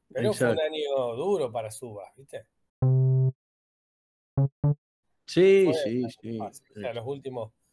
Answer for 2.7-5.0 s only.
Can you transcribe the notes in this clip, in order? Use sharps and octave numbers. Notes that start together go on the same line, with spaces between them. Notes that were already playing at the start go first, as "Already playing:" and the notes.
C3
C#3
D3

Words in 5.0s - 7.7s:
Sí, sí, sí. O sea, los últimos